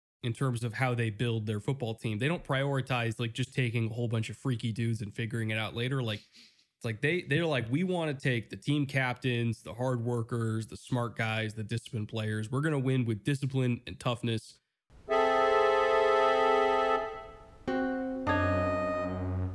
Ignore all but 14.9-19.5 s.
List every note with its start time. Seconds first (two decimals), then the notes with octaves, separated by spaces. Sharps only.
15.10 C4 G#4 A4 E5
17.68 C4 F#4
18.27 F#2 D4 C#5 D#5